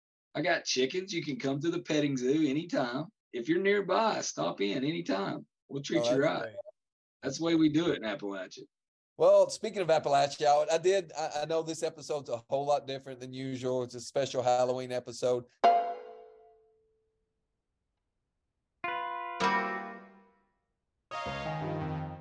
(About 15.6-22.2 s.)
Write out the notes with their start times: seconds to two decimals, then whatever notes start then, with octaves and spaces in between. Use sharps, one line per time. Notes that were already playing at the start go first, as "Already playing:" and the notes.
15.64 A4 B4 F5
18.84 F4 B4
19.40 G3 A#3 C4 E4 F#4
21.11 C#5 D#5 F5 A#5 D#6
21.26 C#2
21.46 D#3 D#5 F#5 G#5
21.61 G2 F3
21.81 F2